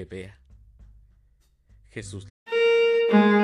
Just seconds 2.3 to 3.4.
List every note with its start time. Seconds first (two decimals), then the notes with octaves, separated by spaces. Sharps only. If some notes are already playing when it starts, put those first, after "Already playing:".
2.49 A#4
3.09 G#3